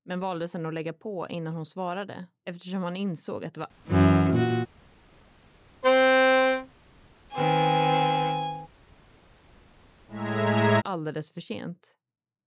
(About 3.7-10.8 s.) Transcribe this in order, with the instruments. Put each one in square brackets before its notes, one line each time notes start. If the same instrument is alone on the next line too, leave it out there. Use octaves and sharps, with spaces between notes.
[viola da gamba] F#2 E3
A#2 F#4
[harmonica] C4 C5
[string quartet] D#3 B3 C4 [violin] G#5
[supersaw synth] A2 G#3 E5 A#5 G#6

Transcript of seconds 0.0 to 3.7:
men valde sedan att lägga på innan hon svarade eftersom han insåg att det var